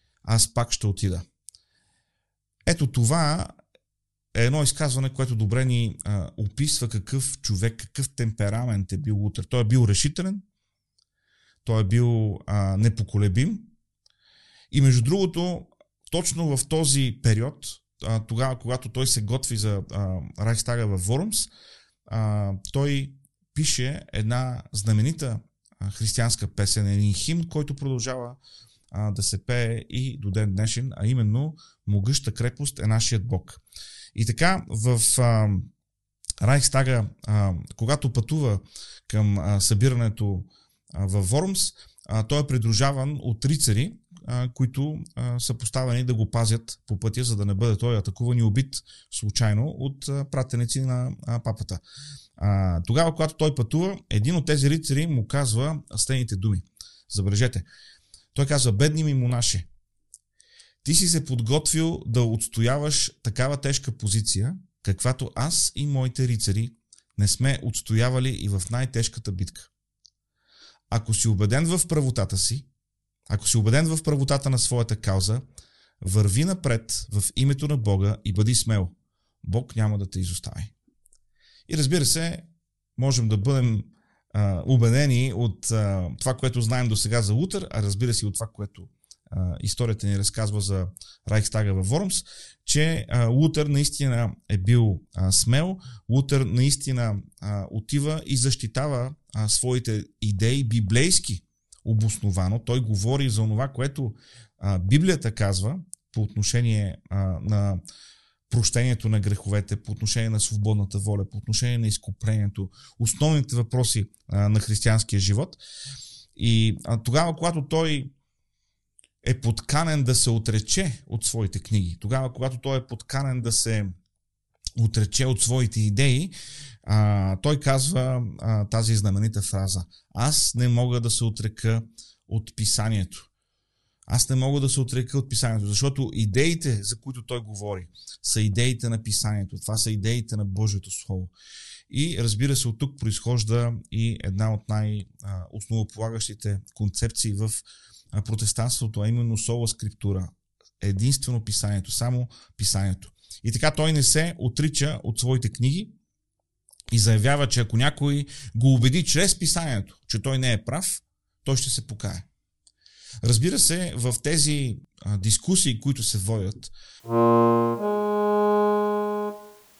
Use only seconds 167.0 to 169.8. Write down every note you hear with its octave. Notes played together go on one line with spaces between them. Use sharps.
A#2
G#3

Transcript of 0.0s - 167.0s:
аз пак ще отида. Ето това е едно изказване, което добре ни а, описва какъв човек, какъв темперамент е бил Лутер. Той е бил решителен, той е бил а, непоколебим. И между другото, точно в този период, а, тогава, когато той се готви за а, Райхстага в Вормс, а, той пише една знаменита християнска песен, един химн, който продължава а, да се пее и до ден днешен, а именно Могъща крепост е нашият Бог. И така в а, Райхстага, а, когато пътува към а, събирането а, във Вормс, а, той е придружаван от рицари, а, които а, са поставени да го пазят по пътя, за да не бъде той атакуван и убит случайно от а, пратеници на а, папата. А, тогава, когато той пътува, един от тези рицари му казва следните думи. Забележете, той казва, бедни ми монаши, ти си се подготвил да отстояваш такава тежка позиция, каквато аз и моите рицари не сме отстоявали и в най-тежката битка. Ако си убеден в правотата си, ако си убеден в правотата на своята кауза, върви напред в името на Бога и бъди смел. Бог няма да те изостави. И разбира се, можем да бъдем а, убедени от а, това, което знаем до сега за Лутър, а разбира се от това, което а, историята ни разказва за Райхстага във Вормс, че а, Лутър наистина е бил а, смел, Лутър наистина а, отива и защитава а, своите идеи библейски обосновано. Той говори за това, което а, Библията казва по отношение а, на прощението на греховете, по отношение на свободната воля, по отношение на изкуплението, основните въпроси на християнския живот. И тогава, когато той е подканен да се отрече от своите книги, тогава, когато той е подканен да се отрече от своите идеи, той казва тази знаменита фраза. Аз не мога да се отрека от писанието. Аз не мога да се отрека от писанието, защото идеите, за които той говори, са идеите на писанието. Това са идеите на Божието Слово. И разбира се, от тук произхожда и една от най-основополагащите концепции в протестантството, а именно сола скриптура. Единствено писанието, само писанието. И така той не се отрича от своите книги и заявява, че ако някой го убеди чрез писанието, че той не е прав, той ще се покае. Разбира се, в тези а, дискусии, които се водят,